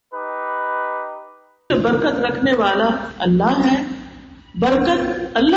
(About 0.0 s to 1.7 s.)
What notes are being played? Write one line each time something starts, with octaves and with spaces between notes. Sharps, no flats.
D#4 G4 B4